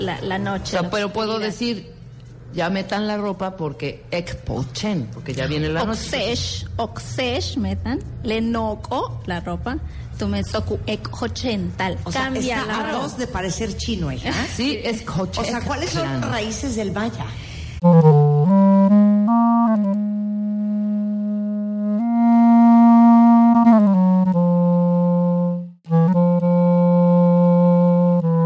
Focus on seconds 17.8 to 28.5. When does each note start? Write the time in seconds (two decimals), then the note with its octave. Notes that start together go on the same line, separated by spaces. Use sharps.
17.84 F3
17.93 E3
18.02 D#3
18.12 D3
18.45 F#3
18.50 G3
18.89 G#3
19.28 A#3
19.67 A3
19.76 G#3
19.84 G3
19.94 G#3
22.00 A#3
23.55 A#3
23.65 A#3
23.72 A3
23.79 G#3
23.87 G3
23.94 F#3
24.25 F#3
24.34 F3
25.89 E3
26.08 F#3
26.14 F3
26.41 F3
28.22 E3